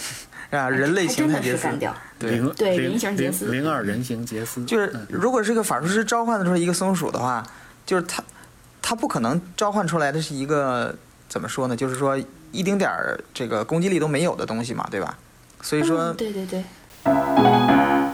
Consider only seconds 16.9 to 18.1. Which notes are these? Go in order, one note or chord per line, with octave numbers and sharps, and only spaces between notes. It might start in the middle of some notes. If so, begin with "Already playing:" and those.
C#2 E5
B2 G#3 B3 G#5
F#5
G#5
C#2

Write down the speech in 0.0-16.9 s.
啊，人类形态杰斯是干掉。对，零零对人形杰斯零零二人形杰斯，就是嗯如果是个法术师召唤的出来一个松鼠的话，就是他他不可能召唤出来的是一个怎么说呢？就是说一丁点儿这个攻击力都没有的东西嘛，对吧？所以说嗯，对对对，